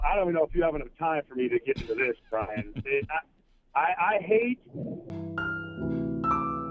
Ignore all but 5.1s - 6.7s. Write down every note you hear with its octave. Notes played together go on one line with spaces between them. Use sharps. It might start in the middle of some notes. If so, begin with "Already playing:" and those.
Already playing: G2 E3
F6
D2 C3 E3
E6
D6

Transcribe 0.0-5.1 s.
I don't even know if you have enough time for me to get into this, Brian. It, I, I, I hate.